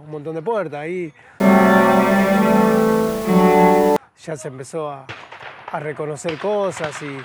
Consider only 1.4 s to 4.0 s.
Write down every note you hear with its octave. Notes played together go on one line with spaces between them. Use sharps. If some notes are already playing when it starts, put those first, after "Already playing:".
Already playing: C3 F#3 G3 A3
C3 E3 A3
F#3 G3 D4 A4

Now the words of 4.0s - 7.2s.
ya se empezó a, a reconocer cosas y,